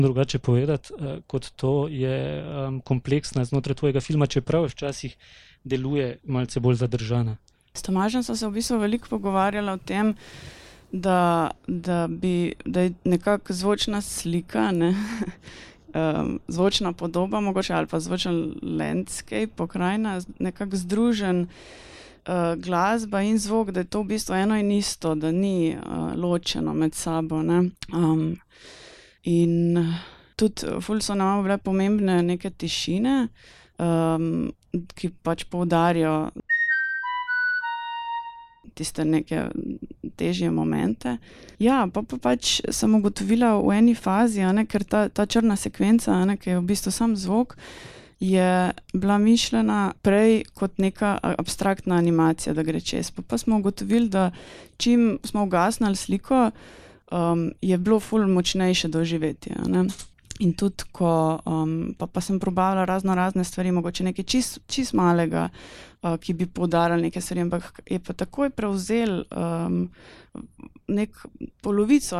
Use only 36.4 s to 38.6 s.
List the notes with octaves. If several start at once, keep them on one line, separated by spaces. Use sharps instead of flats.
A#6
G6
B5
F#6
A#5